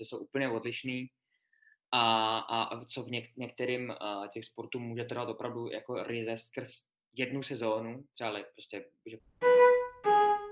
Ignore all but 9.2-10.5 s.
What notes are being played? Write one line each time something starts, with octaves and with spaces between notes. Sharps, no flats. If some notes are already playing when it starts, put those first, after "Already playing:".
B4
G#4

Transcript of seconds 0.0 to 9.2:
jsou úplně odlišný a, a co v něk, některým uh, těch sportů může trvat opravdu jako ryze skrz jednu sezónu, třeba prostě, že